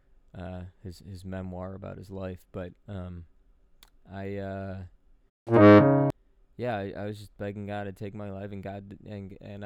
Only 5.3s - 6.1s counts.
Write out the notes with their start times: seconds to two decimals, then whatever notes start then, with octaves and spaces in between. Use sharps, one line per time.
5.49 A#2
5.56 G#2 D#4
5.80 C#3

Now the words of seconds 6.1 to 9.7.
yeah, I, I, was just begging God to take my life, and God and and